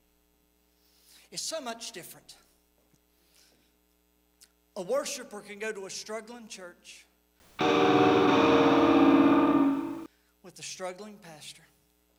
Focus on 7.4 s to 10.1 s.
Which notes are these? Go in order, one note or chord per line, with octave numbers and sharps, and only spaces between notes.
D4 D#4 F#4 G4 A#4
C#4 D4 E4 A#4 D#5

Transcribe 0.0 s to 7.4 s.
is so much different. A worshiper can go to a struggling church